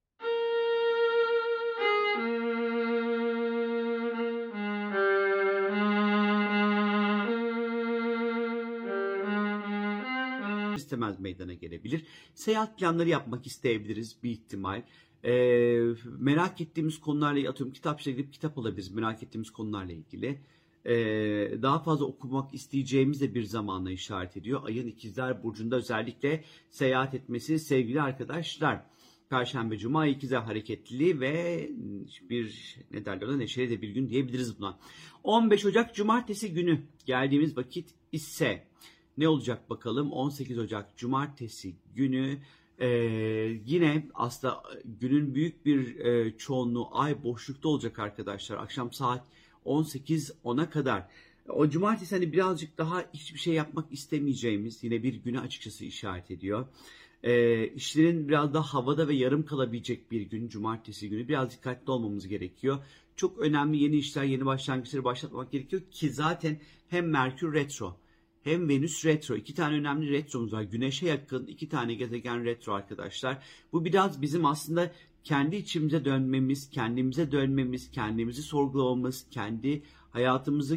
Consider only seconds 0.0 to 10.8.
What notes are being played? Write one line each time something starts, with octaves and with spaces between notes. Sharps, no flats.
A#4
G#4
A#3
A#3
G#3
G3
G#3
G#3
A#3
G3
G#3
G#3
C4
G#3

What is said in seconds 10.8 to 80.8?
istemez meydana gelebilir. Seyahat planları yapmak isteyebiliriz bir ihtimal. E, merak ettiğimiz konularla atıyorum kitapçıya gidip kitap alabiliriz merak ettiğimiz konularla ilgili. E, daha fazla okumak isteyeceğimiz de bir zamanla işaret ediyor. Ayın ikizler burcunda özellikle seyahat etmesi sevgili arkadaşlar. Perşembe, Cuma ikizler hareketli ve bir ne derler ona neşeli de bir gün diyebiliriz buna. 15 Ocak Cumartesi günü geldiğimiz vakit ise ne olacak bakalım 18 Ocak Cumartesi günü ee, yine aslında günün büyük bir e, çoğunluğu ay boşlukta olacak arkadaşlar. Akşam saat 18-10'a kadar. O cumartesi hani birazcık daha hiçbir şey yapmak istemeyeceğimiz yine bir güne açıkçası işaret ediyor. E, işlerin biraz daha havada ve yarım kalabilecek bir gün cumartesi günü biraz dikkatli olmamız gerekiyor. Çok önemli yeni işler, yeni başlangıçları başlatmak gerekiyor ki zaten hem Merkür Retro hem Venüs retro. iki tane önemli retromuz var. Güneşe yakın iki tane gezegen retro arkadaşlar. Bu biraz bizim aslında kendi içimize dönmemiz, kendimize dönmemiz, kendimizi sorgulamamız, kendi hayatımızı